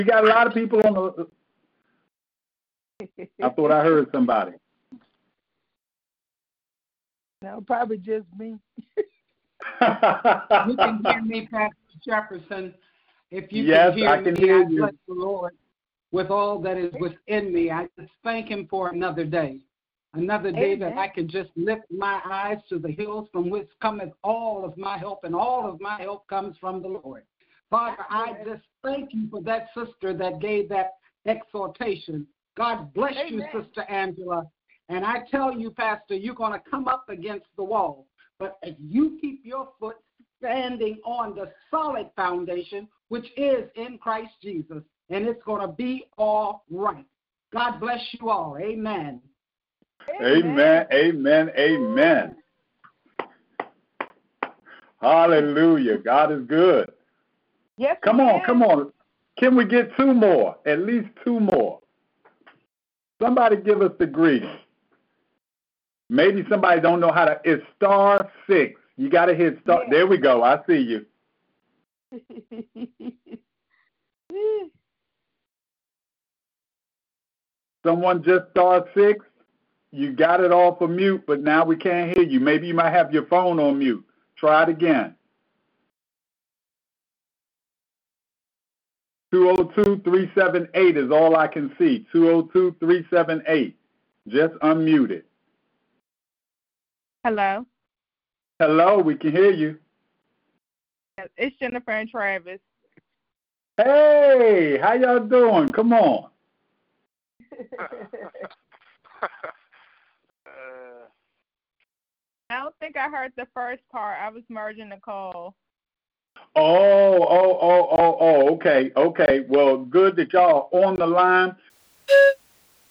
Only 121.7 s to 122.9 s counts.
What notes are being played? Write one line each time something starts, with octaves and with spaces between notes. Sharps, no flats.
C#5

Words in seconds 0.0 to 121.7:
got a lot of people on the. I thought I heard somebody. no, probably just me. You can hear me, Pastor Jefferson. If you Yes, can hear I can me, hear I bless the Lord with all that is within me. I just thank Him for another day. Another day that I can just lift my eyes to the hills from which cometh all of my help, and all of my help comes from the Lord. Father, I just thank you for that sister that gave that exhortation. God bless you, Sister Angela. And I tell you, Pastor, you're going to come up against the wall. But if you keep your foot standing on the solid foundation, which is in Christ Jesus, and it's going to be all right. God bless you all. Amen. Amen. Amen. Amen. Hallelujah. God is good. Yes, Come on, is. come on. Can we get two more? At least two more. Somebody give us the greeting. Maybe somebody don't know how to. It's star six. You got to hit star. Yeah. There we go. I see you. Someone just star six. You got it off of mute, but now we can't hear you. Maybe you might have your phone on mute. Try it again. 202-378 is all I can see. 202-378. Just unmuted. Hello, Hello, we can hear you. it's Jennifer and Travis. Hey, how y'all doing? Come on. Uh, I don't think I heard the first part. I was merging the call. Oh, oh, oh, oh, oh, okay, okay. Well, good that y'all are on the line.